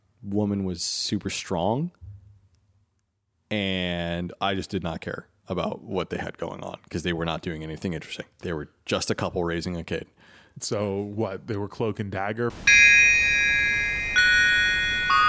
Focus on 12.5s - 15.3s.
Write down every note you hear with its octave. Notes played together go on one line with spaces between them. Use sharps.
G#6 A#6 C7 D7 D#7
F#6 A#6
C#6 D#6